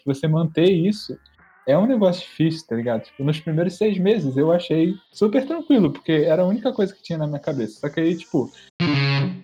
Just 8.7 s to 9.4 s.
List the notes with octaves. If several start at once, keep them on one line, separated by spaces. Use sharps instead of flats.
F3
D3
C#3